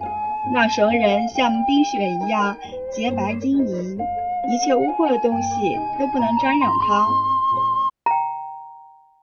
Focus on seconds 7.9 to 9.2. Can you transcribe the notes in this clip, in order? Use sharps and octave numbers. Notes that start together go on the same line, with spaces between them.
G5 A#5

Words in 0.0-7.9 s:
那神人像冰雪一样洁白晶莹，一切污秽的东西都不能沾染它。